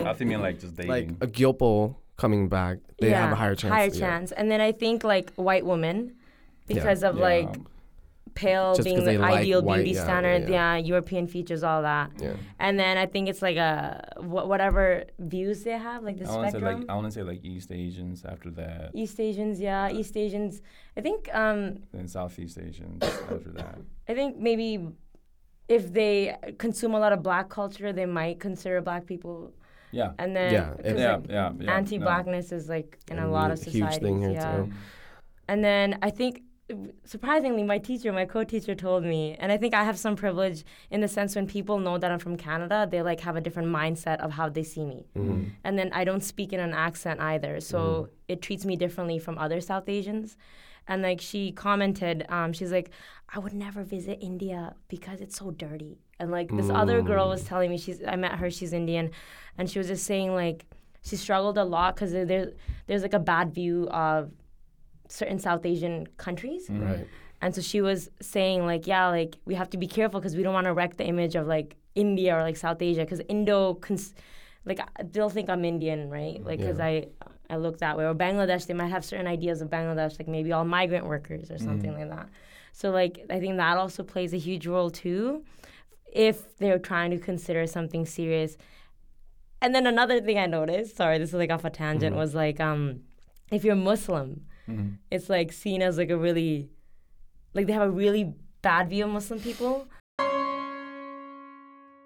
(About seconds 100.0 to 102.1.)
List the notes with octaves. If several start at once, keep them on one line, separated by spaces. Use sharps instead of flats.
C#4 C#5 C6